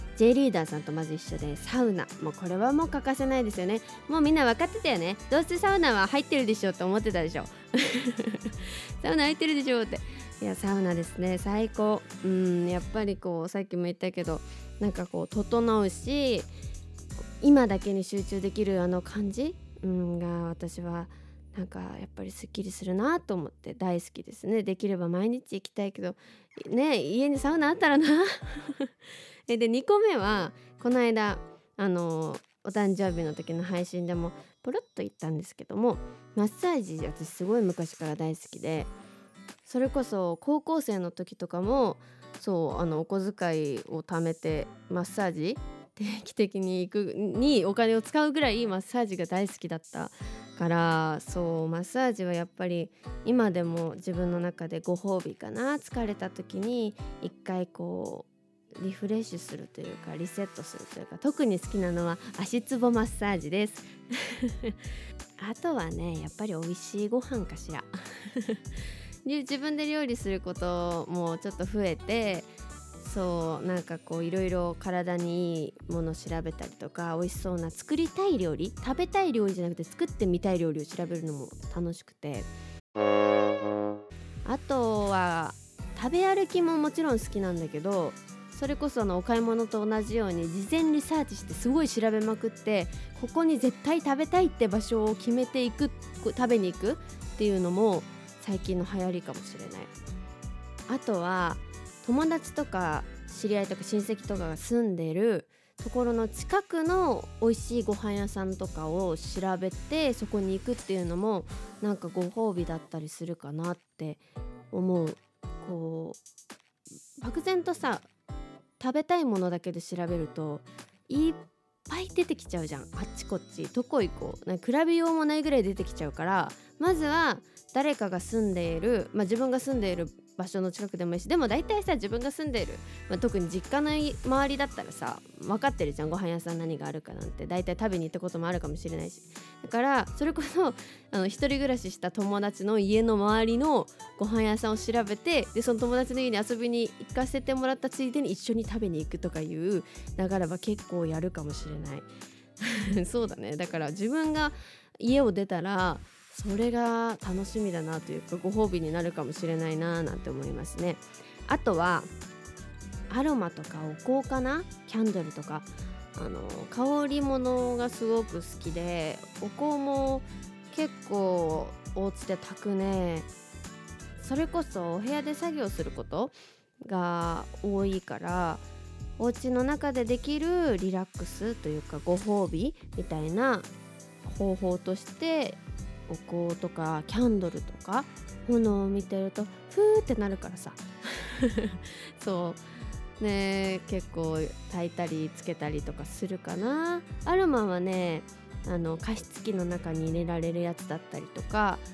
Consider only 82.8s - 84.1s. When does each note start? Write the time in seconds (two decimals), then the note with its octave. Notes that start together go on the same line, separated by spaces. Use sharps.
82.96 G#2 C#5
83.61 G#2